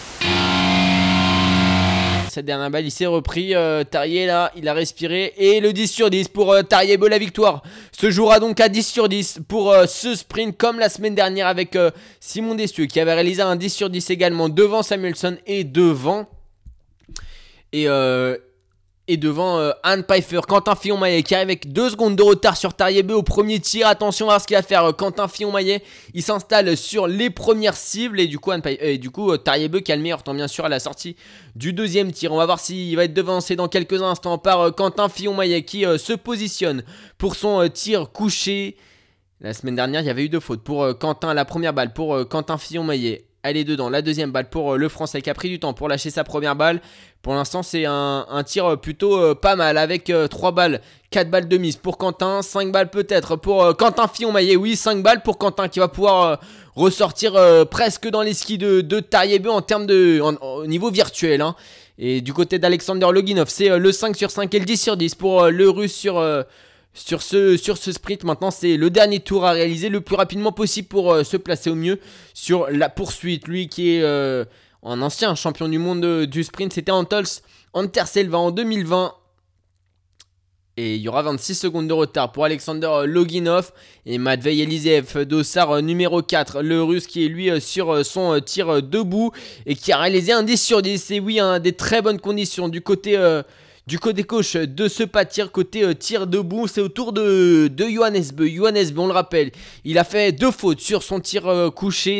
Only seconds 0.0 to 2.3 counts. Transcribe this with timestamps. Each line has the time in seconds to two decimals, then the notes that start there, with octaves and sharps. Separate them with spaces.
0.22 F#2 F4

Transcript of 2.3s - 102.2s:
cette dernière balle. Il s'est repris euh, Tarier là. Il a respiré. Et le 10 sur 10 pour euh, Tarier la victoire. Se jouera donc à 10 sur 10 pour euh, ce sprint comme la semaine dernière avec Simon Dessieux qui avait réalisé un 10 sur 10 également devant Samuelson et devant. Et, et devant euh, Anne Pfeiffer, Quentin Fillon-Maillet qui arrive avec 2 secondes de retard sur Tariebeu au premier tir. Attention à ce qu'il va faire euh, Quentin Fillon-Maillet. Il s'installe sur les premières cibles et du coup, Anne coup euh, qui bien sûr à la sortie du deuxième tir. On va voir s'il va être devancé dans quelques instants par Quentin Fillon-Maillet qui se positionne pour son tir couché. La semaine dernière, il y avait eu deux fautes pour Quentin, la première balle pour Quentin Fillon-Maillet elle est dedans. La deuxième balle pour euh, le Français qui a pris du temps pour lâcher sa première balle. Pour l'instant, c'est un, tir euh, plutôt euh, pas mal avec 3 balles, 4 balles de mise pour Quentin, 5 balles peut-être pour Quentin Fillon-Maillet. Oui, 5 balles pour Quentin qui va pouvoir ressortir presque dans les skis de, de en termes de au niveau virtuel. Hein. Et du côté d'Alexander Loginov, c'est le 5 sur 5 et le 10 sur 10 pour le russe sur sur ce, sprint. Maintenant, c'est le dernier tour à réaliser le plus rapidement possible pour euh, se placer au mieux sur la poursuite. Lui qui est euh, un ancien champion du monde du sprint, c'était Antols Anterselva en 2020. Et il y aura 26 secondes de retard pour Alexander Loginov et Matvei Eliseev Dossard euh, numéro 4, le russe qui est lui sur son tir debout et qui a réalisé un 10 sur 10. Et oui, des très bonnes conditions du côté du côté gauche de ce pas tir, côté euh, tir debout, c'est au tour de, de Johannes Beu. Johannes Beu, on le rappelle, il a fait deux fautes sur son tir euh, couché.